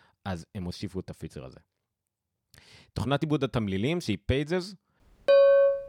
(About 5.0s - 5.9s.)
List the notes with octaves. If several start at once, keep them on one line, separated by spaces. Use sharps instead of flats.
C#5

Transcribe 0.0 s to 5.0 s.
אז הם הוסיפו את הפיצ'ר הזה. תוכנת עיבוד התמלילים שהיא פייג'ז, אה,